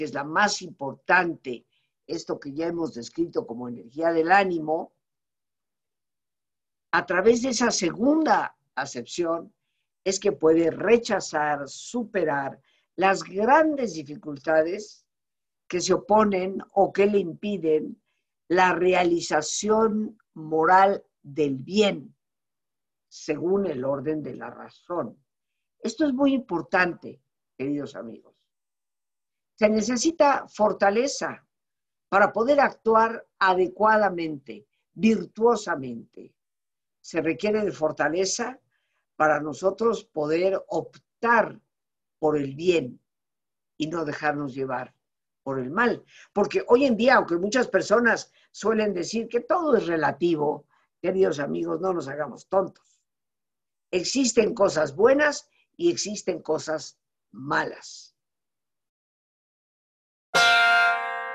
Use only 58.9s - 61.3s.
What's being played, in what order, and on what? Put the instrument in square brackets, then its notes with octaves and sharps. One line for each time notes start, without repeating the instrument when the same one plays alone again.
[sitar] A#3 C4 [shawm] F5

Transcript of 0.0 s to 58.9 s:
es la más importante, esto que ya hemos descrito como energía del ánimo, a través de esa segunda acepción es que puede rechazar, superar las grandes dificultades que se oponen o que le impiden la realización moral del bien según el orden de la razón. Esto es muy importante queridos amigos. Se necesita fortaleza para poder actuar adecuadamente, virtuosamente. Se requiere de fortaleza para nosotros poder optar por el bien y no dejarnos llevar por el mal. Porque hoy en día, aunque muchas personas suelen decir que todo es relativo, queridos amigos, no nos hagamos tontos. Existen cosas buenas y existen cosas malas.